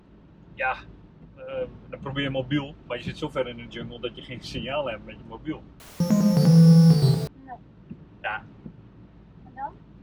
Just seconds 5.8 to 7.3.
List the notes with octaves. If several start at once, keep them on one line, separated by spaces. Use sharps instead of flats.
F3
G#3
F3
D3
E3
D3
C3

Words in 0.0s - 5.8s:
ja, eh, dan probeer je mobiel, maar je zit zo ver in de jungle dat je geen signaal hebt met je mobiel.